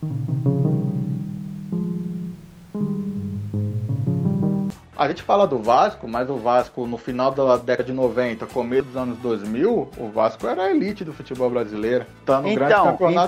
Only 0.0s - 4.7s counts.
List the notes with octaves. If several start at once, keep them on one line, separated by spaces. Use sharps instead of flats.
D#3
A#2 C#3
C3 D#3
C#3 F3
D#3 G3
F3 G#3
G#3
D#3 G3
G2
G#2
G#2
A#2
A#2 C#3
C#3 F3
D#3 G3
D#3 G3